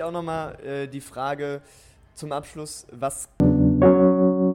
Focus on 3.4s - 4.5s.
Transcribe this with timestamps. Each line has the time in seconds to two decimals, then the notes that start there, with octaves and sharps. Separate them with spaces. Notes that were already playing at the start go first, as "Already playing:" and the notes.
Already playing: E2 C#3 F#3 B3 D4
3.82 F#3 C#4 F#4 C#5